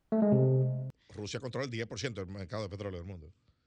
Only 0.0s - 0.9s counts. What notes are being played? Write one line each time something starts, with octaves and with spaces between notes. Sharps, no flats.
A3
G#3
C3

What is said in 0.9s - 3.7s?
Rusia controla el 10% del mercado de petróleo del mundo.